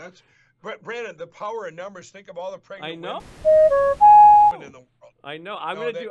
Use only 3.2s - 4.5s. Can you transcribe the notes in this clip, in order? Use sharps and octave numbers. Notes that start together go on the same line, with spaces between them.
D#5
C#5
G#5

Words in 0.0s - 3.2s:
That's Brandon, the power of numbers. Think of all the pregnant I know.